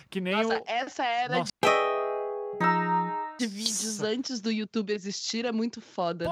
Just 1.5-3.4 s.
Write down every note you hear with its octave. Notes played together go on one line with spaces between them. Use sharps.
G#4 B4 D#5 E5 G5 C#6
F3 D#4 A#5 E6